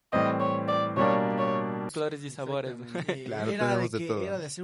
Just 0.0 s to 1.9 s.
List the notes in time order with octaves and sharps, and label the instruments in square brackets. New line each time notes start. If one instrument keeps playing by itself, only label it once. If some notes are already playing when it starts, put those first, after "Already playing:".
[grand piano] A2 E3 G3 C4 [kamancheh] D#5
[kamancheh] C#5
D5
[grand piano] B2 G3 A#3 D4 [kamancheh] C#5
[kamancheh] C#5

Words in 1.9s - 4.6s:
colores y sabores. Claro, era, de tenemos de que- todo. era de hacer